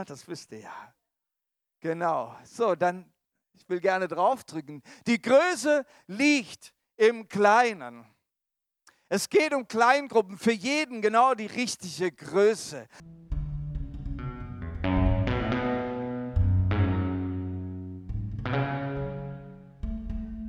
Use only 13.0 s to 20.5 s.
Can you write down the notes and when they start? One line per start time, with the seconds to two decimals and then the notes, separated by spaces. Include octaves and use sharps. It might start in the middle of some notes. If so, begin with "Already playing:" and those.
Already playing: E3
13.32 D3
13.75 C#3
13.94 D3
14.06 C#3
14.18 B2
14.40 F#2
14.62 E2
14.75 E2
14.84 F#2
14.96 A2
15.06 G#2
15.27 B2
15.40 A2
15.52 B2
16.36 F#2
16.71 G#2
16.79 F#2
18.09 G#2
18.31 G#2
18.39 A2
18.45 B2
18.53 C#3
18.96 F#3
19.83 A3
20.10 A3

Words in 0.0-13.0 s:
das wisst ihr ja. Genau, so, dann, ich will gerne draufdrücken. Die Größe liegt im Kleinen. Es geht um Kleingruppen, für jeden genau die richtige Größe.